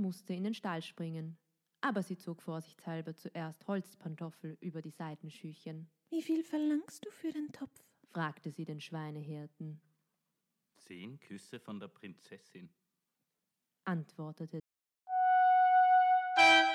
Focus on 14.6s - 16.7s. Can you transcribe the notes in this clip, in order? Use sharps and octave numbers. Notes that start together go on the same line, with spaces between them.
F#5
E4 G5